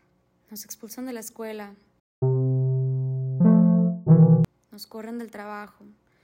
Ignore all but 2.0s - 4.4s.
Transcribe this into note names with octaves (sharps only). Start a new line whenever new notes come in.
C3
F3 A3
B2 D#3 E3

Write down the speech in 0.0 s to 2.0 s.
nos expulsan de la escuela,